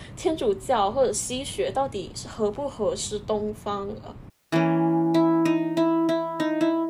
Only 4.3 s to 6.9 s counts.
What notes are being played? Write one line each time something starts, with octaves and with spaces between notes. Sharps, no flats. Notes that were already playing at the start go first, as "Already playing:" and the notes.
E3 A#3 C#4
E4
D#4
E4
E4
D#4
E4